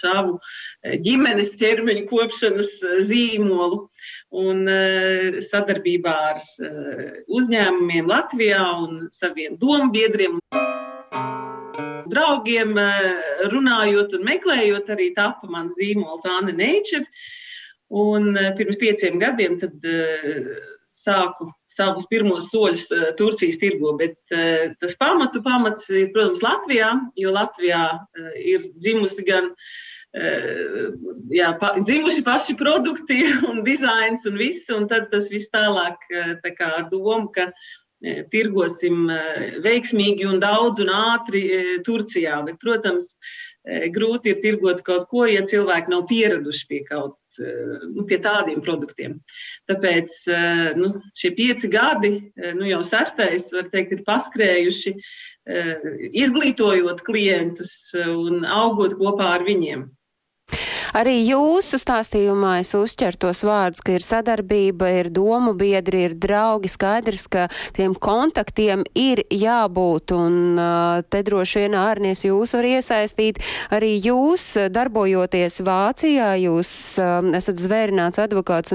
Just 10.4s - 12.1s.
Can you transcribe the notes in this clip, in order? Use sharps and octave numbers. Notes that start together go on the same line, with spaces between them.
C4 C#4 C5 D#5 E5
C3 D#3 G#3 A3
D3 A#4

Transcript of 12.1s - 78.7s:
un draugiem runājot un meklējot, arī tapa mans zīmols Anne Nature. Un pirms pieciem gadiem tad sāku savus pirmos soļus uh, Turcijas tirgo. Bet uh, tas pamatu pamats ir, protams, Latvijā, jo Latvijā uh, ir dzimusi gan. Jā, pa, dzimuši paši produkti un dizains un viss, un tad tas viss tālāk tā kā ar domu, ka tirgosim veiksmīgi un daudz un ātri Turcijā. Bet, protams, grūti ir tirgot kaut ko, ja cilvēki nav pieraduši pie kaut Eh, nu, pie tādiem produktiem. Tāpēc eh, nu, šie pieci gadi, eh, nu, jau sestais, var teikt, ir paskrējuši, izglītojot klientus un augot kopā ar viņiem. Arī jūsu stāstījumā es uzķeru tos vārdus, ka ir sadarbība, ir domu biedri, ir draugi. Skaidrs, ka tiem kontaktiem ir jābūt, un te droši vien ārnies jūs var iesaistīt. Arī jūs, darbojoties Vācijā, jūs esat zvērināts advokāts